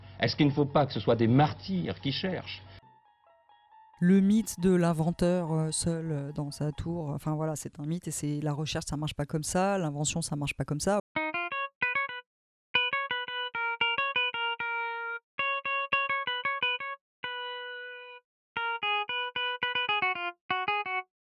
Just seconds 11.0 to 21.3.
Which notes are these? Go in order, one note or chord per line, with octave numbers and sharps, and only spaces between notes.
D#4
F4
C#5
B4
C#5
B4
B4
C#5
B4
B4
A#4
A#4
C#5
B4
A#4
A#4
C#5
C#5
C#5
C#5
B4
C#5
B4
C#5
B4
A#4
G#4
B4
B4
B4
B4
G#4
F#4
F4
F#4
G#4
F#4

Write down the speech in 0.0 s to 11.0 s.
Est-ce qu'il ne faut pas que ce soit des martyrs qui cherchent le mythe de l'inventeur euh, seul euh, dans sa tour, enfin voilà, c'est un mythe et c'est la recherche, ça marche pas comme ça, l'invention, ça marche pas comme ça.